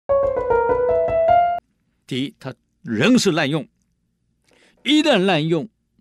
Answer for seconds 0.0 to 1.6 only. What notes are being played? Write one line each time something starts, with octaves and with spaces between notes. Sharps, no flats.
C#5
C5
B4
A#4
B4
E5
E5
F5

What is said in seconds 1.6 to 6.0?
第一，他仍是滥用，一旦滥用，